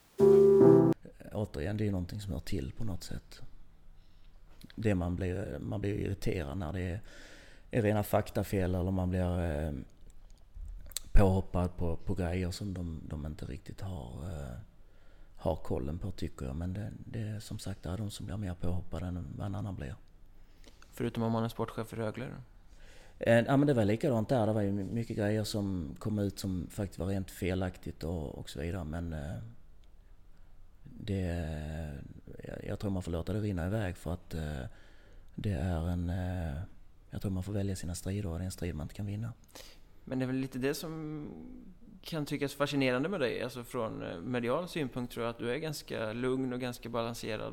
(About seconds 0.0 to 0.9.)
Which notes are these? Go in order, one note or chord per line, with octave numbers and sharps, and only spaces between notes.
D2 G4
C3 E3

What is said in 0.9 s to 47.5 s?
återigen, det är ju någonting som hör till på något sätt det man blir, man blir irriterad när det är, är rena faktafel eller man blir eh, påhoppad på, på grejer som de, de inte riktigt har, eh, har kollen på tycker jag. Men det, det är som sagt det är de som blir mer påhoppade än vad en annan blir. Förutom om man är sportchef för Rögle eh, Ja men det var likadant där. Det var ju mycket grejer som kom ut som faktiskt var rent felaktigt och, och så vidare. Men eh, det, jag tror man får låta det rinna iväg för att eh, det är en... Eh, jag tror man får välja sina strider och det är en strid man inte kan vinna. Men det är väl lite det som kan tyckas fascinerande med dig. Alltså från eh, medial synpunkt tror jag att du är ganska lugn och ganska balanserad